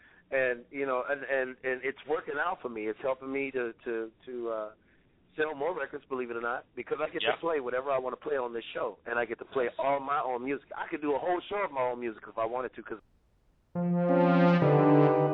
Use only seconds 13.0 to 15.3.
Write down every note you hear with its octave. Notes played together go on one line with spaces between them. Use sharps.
F3
C4 C#4
D3 D#4 G4 B4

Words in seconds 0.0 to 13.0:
and you know, and and and it's working out for me. It's helping me to to to uh, sell more records, believe it or not, because I get Yep. to play whatever I want to play on this show, and I get to play all my own music. I could do a whole show of my own music if I wanted to, because